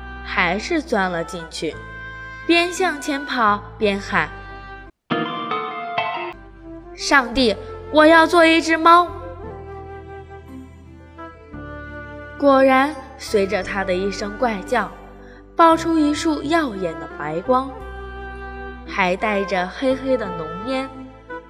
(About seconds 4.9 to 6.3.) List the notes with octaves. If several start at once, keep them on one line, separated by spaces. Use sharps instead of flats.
E3 A#3 D#4 F4
C6 D6
A4 F#5 D#6
F5
E5 F#5 A5 C6
F4 E5 A#5